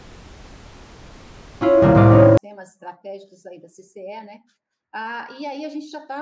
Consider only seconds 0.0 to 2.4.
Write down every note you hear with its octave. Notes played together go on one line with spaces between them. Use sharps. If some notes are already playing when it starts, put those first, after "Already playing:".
C#4 E4 F4
D#1 C2 A#3
C2 A2 C5 D#5 D6 F6
C4 C#4 D#4